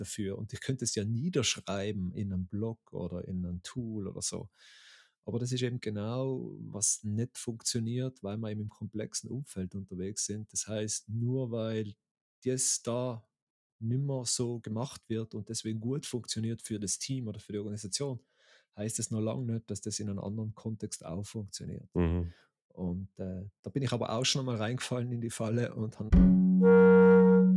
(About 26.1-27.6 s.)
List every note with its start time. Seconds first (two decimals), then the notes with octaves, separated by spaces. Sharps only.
26.12 F#3 C#4
26.60 A#4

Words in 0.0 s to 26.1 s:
dafür. Und ich könnte es ja niederschreiben in einem Blog oder in einem Tool oder so. Aber das ist eben genau, was nicht funktioniert, weil wir eben im komplexen Umfeld unterwegs sind. Das heißt, nur weil das da nicht mehr so gemacht wird und deswegen gut funktioniert für das Team oder für die Organisation, heißt es noch lange nicht, dass das in einem anderen Kontext auch funktioniert. Mhm. Und äh, da bin ich aber auch schon mal reingefallen in die Falle und habe